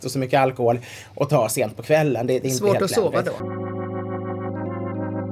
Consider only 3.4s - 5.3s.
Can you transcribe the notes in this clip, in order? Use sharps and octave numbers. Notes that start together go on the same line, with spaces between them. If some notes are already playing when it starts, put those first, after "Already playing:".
Already playing: G#2 F#3 C4 F#4
D#4
F4
D#4